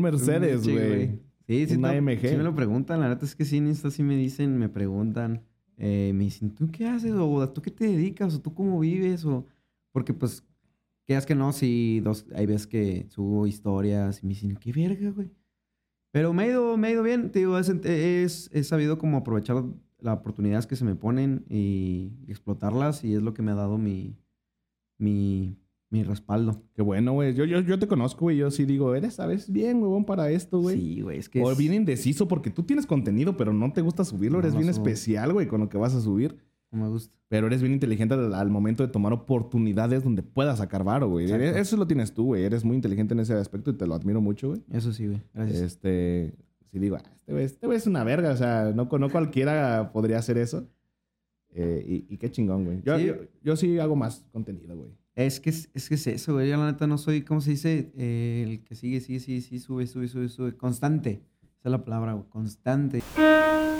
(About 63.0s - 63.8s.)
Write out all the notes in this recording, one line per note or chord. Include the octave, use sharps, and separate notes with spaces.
D#4